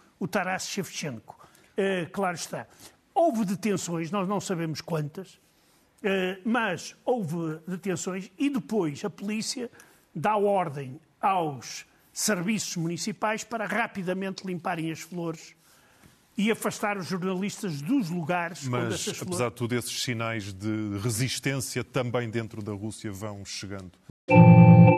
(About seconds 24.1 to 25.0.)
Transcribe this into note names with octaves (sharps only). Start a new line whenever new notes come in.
G2 A#2 E3 F3 G5 A5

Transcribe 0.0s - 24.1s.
o Taras Shevchenko. Uh, claro está. Houve detenções, nós não sabemos quantas, uh, mas houve detenções e depois a polícia dá ordem aos serviços municipais para rapidamente limparem as flores e afastar os jornalistas dos lugares Mas, onde essas flores... apesar de tudo, esses sinais de resistência também dentro da Rússia vão chegando,